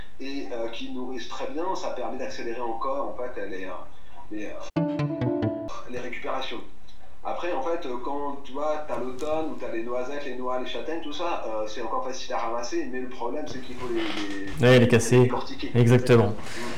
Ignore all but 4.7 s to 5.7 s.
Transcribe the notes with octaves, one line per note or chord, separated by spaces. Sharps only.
E3 D4
E4
D3
E4
B2
D4 F4
A2 E4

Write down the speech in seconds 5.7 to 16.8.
les récupérations. Après, en fait, quand tu vois, tu as l'automne, où tu as les noisettes, les noix, les châtaignes, tout ça, euh, c'est encore facile à ramasser, mais le problème, c'est qu'il faut les, les, casser. Exactement.